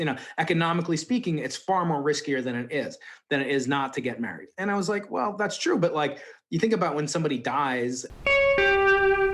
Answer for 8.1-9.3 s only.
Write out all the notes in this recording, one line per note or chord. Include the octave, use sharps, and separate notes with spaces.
C#5
G4